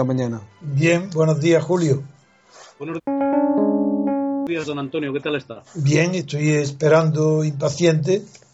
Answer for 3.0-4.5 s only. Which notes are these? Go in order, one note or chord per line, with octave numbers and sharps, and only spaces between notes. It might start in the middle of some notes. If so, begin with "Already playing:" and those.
C#4
C#4
D4
G#3
C#4